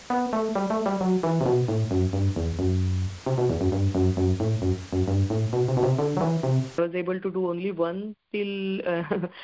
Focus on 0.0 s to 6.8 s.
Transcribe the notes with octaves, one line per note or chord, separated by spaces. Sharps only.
B3
A3
G3
A3
G3
F#3
E3
C3
B2
A2
F#2
G2
E2
F#2
C3
B2
E2
F#2
G2
F#2
F#2
A2
F#2
F#2
G2
A2
B2
C3
B2
C3
D3
F#3
E3
C3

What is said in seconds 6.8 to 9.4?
was able to do only one till, uh,